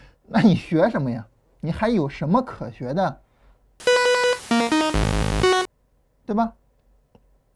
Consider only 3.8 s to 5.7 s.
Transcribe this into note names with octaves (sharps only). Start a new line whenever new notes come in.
B4
A#3
D#4
G#1
F#4